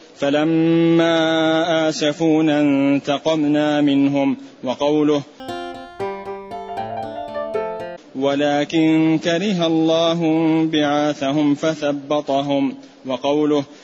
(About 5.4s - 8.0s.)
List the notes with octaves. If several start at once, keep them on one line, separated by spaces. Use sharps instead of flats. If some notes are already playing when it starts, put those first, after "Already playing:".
Already playing: C4
F4
F4
G3 G4
G3 G4
A4 F5
F5
A2 G5
F5
G5
D4
F5
A3
D5
F3 A4
F3